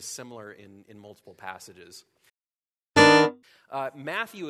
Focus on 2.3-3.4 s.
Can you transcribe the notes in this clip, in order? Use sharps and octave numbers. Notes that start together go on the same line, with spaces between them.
D#3 B3 D4